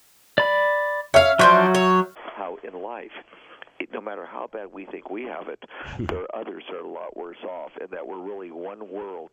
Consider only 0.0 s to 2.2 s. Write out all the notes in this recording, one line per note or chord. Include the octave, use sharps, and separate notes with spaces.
D5 B5
C#5 E5 F5 F6
F3 F#3 D4 C5 C#6 G6
C#5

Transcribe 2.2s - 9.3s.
how in life no matter how bad we think we have it, there are others that are a lot worse off, and that we're really one world